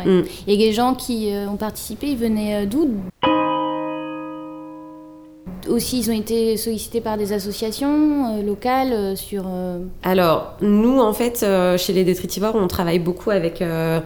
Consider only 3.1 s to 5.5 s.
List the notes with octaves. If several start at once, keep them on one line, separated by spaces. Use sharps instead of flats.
D#4 C5 D#5 G#5 B5